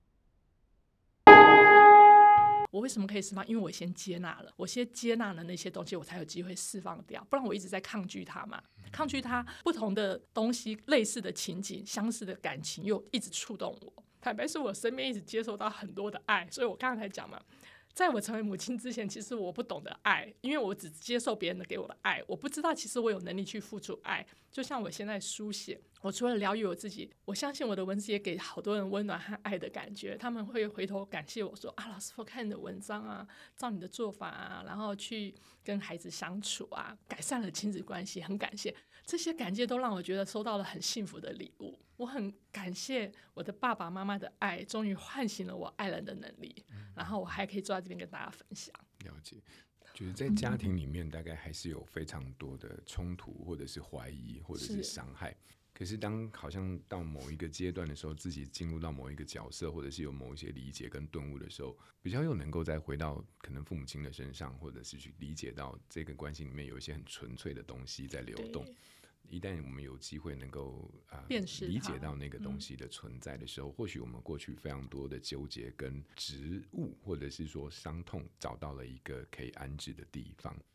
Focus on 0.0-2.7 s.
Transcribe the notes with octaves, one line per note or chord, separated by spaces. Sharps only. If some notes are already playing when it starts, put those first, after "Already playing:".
G#4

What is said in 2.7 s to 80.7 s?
我为什么可以释放？因为我先接纳了，我先接纳了那些东西，我才有机会释放掉。不然我一直在抗拒它嘛，抗拒它不同的东西，类似的情景、相似的感情，又一直触动我。坦白说，我身边一直接受到很多的爱，所以我刚才讲嘛。在我成为母亲之前，其实我不懂得爱，因为我只接受别人的给我的爱，我不知道其实我有能力去付出爱。就像我现在书写，我除了疗愈我自己，我相信我的文字也给好多人温暖和爱的感觉。他们会回头感谢我说：“啊，老师，我看你的文章啊，照你的做法啊，然后去跟孩子相处啊，改善了亲子关系，很感谢。”这些感谢都让我觉得收到了很幸福的礼物。我很感谢我的爸爸妈妈的爱，终于唤醒了我爱人的能力。然后我还可以坐在这边跟大家分享。了解，就是在家庭里面，大概还是有非常多的冲突，或者是怀疑，或者是伤害。可是当好像到某一个阶段的时候，自己进入到某一个角色，或者是有某一些理解跟顿悟的时候，比较又能够再回到可能父母亲的身上，或者是去理解到这个关系里面有一些很纯粹的东西在流动。一旦我们有机会能够啊、呃、理解到那个东西的存在的时候，嗯、或许我们过去非常多的纠结跟植物，或者是说伤痛，找到了一个可以安置的地方。